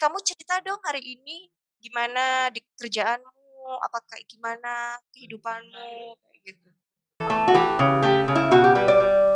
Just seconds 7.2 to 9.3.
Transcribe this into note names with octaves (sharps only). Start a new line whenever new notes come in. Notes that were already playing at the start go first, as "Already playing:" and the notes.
Already playing: E3 A4
A3
F#4
E3 G4
C#3
A3 G4
C#3
E4
B2 F#4
G4
G3 B4
D5
G3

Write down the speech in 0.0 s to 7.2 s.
kamu cerita dong hari ini gimana di kerjaanmu, apa kayak gimana kehidupanmu?" Gitu.